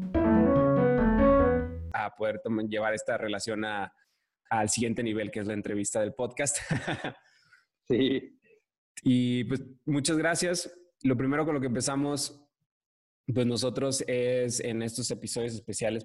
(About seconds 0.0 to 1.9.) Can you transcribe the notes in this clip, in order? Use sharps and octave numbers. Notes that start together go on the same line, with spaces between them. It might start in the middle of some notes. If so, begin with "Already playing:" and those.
Already playing: F#3
E2 E4
A3
F#3 B3
C#4
C#3
F#3 B3
E1 A3
E2 C#4
E2 B3
E2